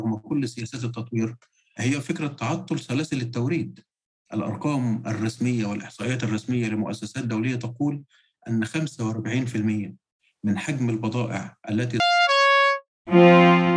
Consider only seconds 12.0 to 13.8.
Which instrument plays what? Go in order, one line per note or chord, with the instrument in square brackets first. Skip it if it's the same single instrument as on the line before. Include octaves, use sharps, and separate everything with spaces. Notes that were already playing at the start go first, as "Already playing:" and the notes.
Already playing: [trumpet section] F5
C#5
[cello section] F3 C4 F4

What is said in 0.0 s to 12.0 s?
رغم كل سياسات التطوير هي فكرة تعطل سلاسل التوريد. الأرقام الرسمية والإحصائيات الرسمية لمؤسسات دولية تقول أن 45% من حجم البضائع التي